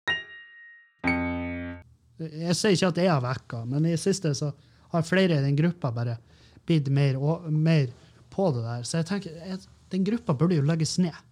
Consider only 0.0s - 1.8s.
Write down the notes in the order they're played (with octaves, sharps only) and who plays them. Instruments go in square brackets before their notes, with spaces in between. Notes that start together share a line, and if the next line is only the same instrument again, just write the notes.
[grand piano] A#6 F7
F2 C#7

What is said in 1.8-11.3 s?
Jeg sier ikke at jeg har vekka, men i siste så har flere i den gruppa bare blitt mer, mer, på det der. Så jeg tenker, jeg, den gruppa burde jo legges ned.